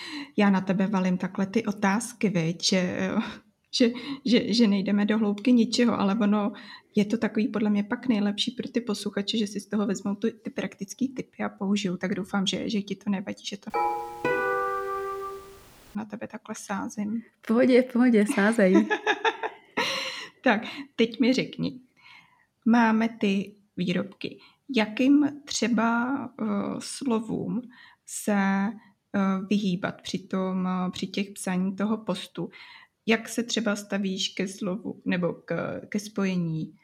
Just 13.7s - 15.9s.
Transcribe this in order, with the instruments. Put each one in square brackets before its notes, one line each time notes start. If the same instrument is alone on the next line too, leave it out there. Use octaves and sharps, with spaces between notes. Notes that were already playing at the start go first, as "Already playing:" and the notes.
[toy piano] F4 A#4 G#5
[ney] G4 [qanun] B4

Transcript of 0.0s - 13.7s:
Já na tebe valím takhle ty otázky, viď, že že, že, že nejdeme do hloubky ničeho, ale ono je to takový podle mě pak nejlepší pro ty posluchače, že si z toho vezmou ty, ty praktické typy a použijou, tak doufám, že, že ti to nevadí, že to